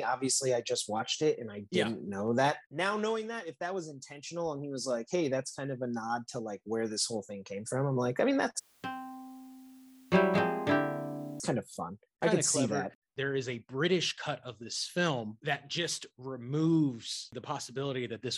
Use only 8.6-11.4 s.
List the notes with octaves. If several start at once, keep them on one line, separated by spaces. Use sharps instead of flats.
C4
F#3 G3 E4 G4
F3 G#3 A#3 C4
D3 E4 G4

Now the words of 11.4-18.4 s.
kind of fun. I could see clever. that. there is a British cut of this film that just removes the possibility that this